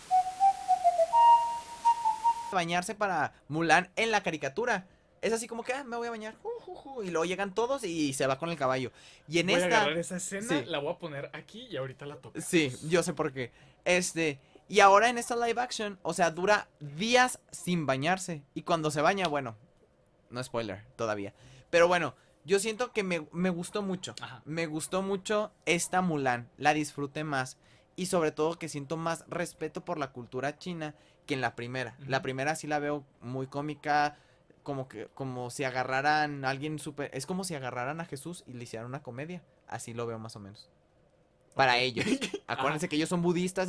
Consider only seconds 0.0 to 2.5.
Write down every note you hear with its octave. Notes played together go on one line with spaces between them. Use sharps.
F#5
G5
F#5
F5
E5
A#5
A#5
A5
A#5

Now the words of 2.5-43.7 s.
bañarse para Mulan en la caricatura. Es así como que, ah, me voy a bañar. ju, ju, ju, y luego llegan todos y se va con el caballo. Y en Voy a esta... agarrar esa escena, Sí. la voy a poner aquí y ahorita la toco. Sí, yo sé por qué. Este... Y ahora en esta live action, o sea, dura días sin bañarse. Y cuando se baña, bueno, no spoiler todavía. Pero bueno, yo siento que me, me gustó mucho. Ajá. Me gustó mucho esta Mulan. La disfruté más. Y sobre todo que siento más respeto por la cultura china que en la primera. La primera sí la veo muy cómica. Como que, como si agarraran a alguien súper. Es como si agarraran a Jesús y le hicieran una comedia. Así lo veo más o menos. Para ellos. Acuérdense que ellos son budistas